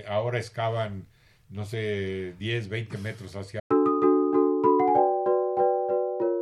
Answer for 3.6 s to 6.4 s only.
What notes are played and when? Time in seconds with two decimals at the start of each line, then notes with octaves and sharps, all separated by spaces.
3.70 D4 F#4 A4 E6
3.86 D#6
4.02 D4 F#4 A4 D#6
4.33 D4 F#4 A4
4.64 D4 F#4 A4 B5
4.80 F#5
4.88 G#5
4.95 F#4 B4 D5 G5
5.26 F#4 B4 D5
5.57 F#4 B4 D5 G5
5.89 F#4 B4 D5
6.20 F4 A#4 C#5